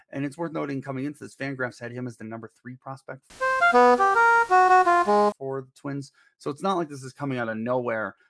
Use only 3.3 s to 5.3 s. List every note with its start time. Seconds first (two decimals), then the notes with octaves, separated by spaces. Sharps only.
3.41 C5
3.61 F5
3.74 B3
3.99 G4
4.15 A#4
4.50 F#4
4.69 F#4
4.86 F4
5.07 G#3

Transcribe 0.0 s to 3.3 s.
And it's worth noting coming into this, Fangraphs had him as the number three prospect